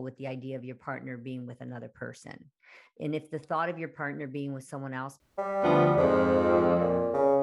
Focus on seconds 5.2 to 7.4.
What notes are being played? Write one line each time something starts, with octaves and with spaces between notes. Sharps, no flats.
G3
D2 F3 B3
F2 G#2
A#2
C#3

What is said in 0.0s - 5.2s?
with the idea of your partner being with another person. And if the thought of your partner being with someone else